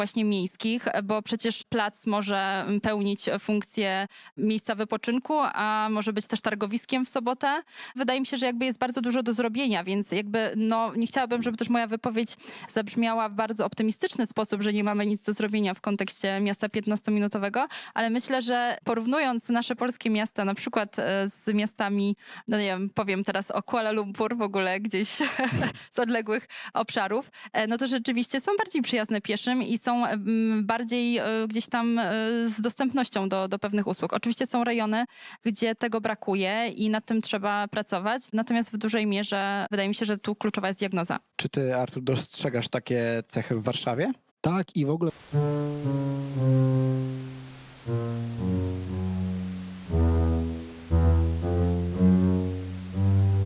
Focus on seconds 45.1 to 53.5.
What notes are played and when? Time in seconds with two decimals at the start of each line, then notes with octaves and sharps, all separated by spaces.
45.33 D3
45.84 C#3
46.35 C3
47.87 A#2
48.38 F#2
48.88 F#2
49.90 E2
50.92 E2
51.43 F2
51.94 F#2
52.95 G2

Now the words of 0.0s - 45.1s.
właśnie miejskich, bo przecież plac może pełnić funkcję miejsca wypoczynku, a może być też targowiskiem w sobotę. Wydaje mi się, że jakby jest bardzo dużo do zrobienia, więc jakby no, nie chciałabym, żeby też moja wypowiedź zabrzmiała w bardzo optymistyczny sposób, że nie mamy nic do zrobienia w kontekście miasta 15-minutowego, ale myślę, że porównując nasze polskie miasta na przykład e, z miastami, no nie wiem, powiem teraz o Kuala Lumpur w ogóle gdzieś z odległych obszarów, e, no to rzeczywiście są bardziej przyjazne pieszym i są bardziej e, gdzieś tam z dostępnością do, do pewnych usług. Oczywiście są rejony, gdzie tego brakuje i nad tym trzeba pracować, natomiast w dużej mierze wydaje mi się, że tu kluczowa jest diagnoza. Czy ty, Artur, dostrzegasz takie cechy w Warszawie? Tak, i w ogóle